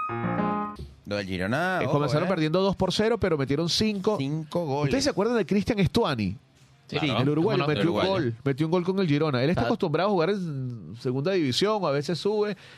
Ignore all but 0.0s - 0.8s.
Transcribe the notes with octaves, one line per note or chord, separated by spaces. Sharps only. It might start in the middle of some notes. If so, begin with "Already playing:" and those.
Already playing: D#6
A#2
A#1
G#3